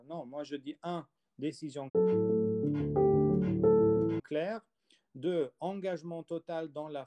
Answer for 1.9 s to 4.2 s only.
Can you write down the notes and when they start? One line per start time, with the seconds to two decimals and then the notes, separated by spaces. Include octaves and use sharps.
1.95 F#3 A4
2.12 A2
2.29 A3
2.46 A2
2.63 D3
2.79 D2
2.96 A3 G4
3.13 D2
3.30 F#3
3.46 A2
3.63 A3 A4
3.80 A2
3.97 E3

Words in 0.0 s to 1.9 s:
Non, moi, je dis un, décision